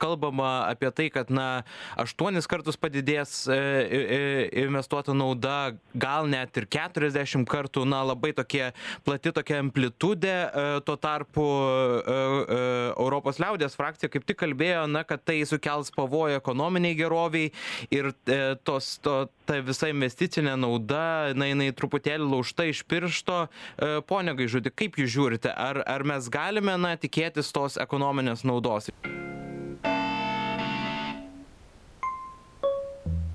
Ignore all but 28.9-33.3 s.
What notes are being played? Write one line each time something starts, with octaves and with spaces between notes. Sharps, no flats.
C#2 F3 F5
C2 A#3 C#4 D4 A#4 D5 E5 A5
A3 F#4
C6
C#5
E2